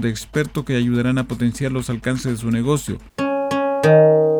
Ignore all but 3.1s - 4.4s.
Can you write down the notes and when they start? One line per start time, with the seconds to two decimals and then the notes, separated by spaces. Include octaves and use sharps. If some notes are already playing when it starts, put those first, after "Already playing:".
3.18 C#4
3.51 C#4
3.83 D#3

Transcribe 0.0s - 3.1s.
de expertos que ayudarán a potenciar los alcances de su negocio.